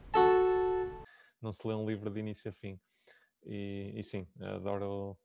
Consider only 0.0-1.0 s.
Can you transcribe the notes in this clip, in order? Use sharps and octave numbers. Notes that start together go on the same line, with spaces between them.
F#4 A4 A5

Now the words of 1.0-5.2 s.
não se lê um livro de início a fim. E, e sim, adoro